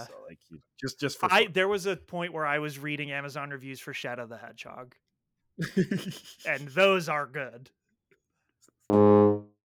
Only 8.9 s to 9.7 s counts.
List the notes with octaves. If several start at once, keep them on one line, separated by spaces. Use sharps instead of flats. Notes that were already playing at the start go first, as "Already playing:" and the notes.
Already playing: G#2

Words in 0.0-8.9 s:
So like you, just just for I fun. there was a point where I was reading Amazon reviews for Shadow the Hedgehog, and those are good.